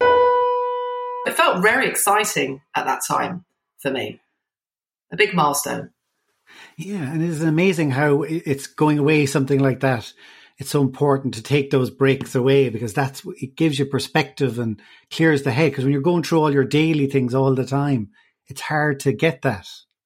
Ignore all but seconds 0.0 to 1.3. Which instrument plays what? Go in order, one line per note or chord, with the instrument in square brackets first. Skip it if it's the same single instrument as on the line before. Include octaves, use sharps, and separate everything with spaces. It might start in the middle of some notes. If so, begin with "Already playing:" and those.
[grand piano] B4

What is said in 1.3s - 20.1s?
it felt very exciting at that time for me, a big milestone. Yeah, and it is amazing how it's going away something like that it's so important to take those breaks away because that's it gives you perspective and clears the head. Because when you're going through all your daily things all the time, it's hard to get that.